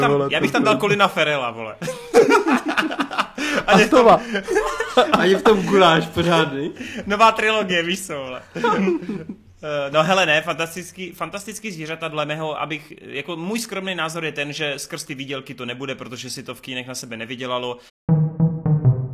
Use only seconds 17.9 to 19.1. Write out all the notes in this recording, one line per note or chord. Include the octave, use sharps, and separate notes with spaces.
E3
D#3
E3
D#3
C3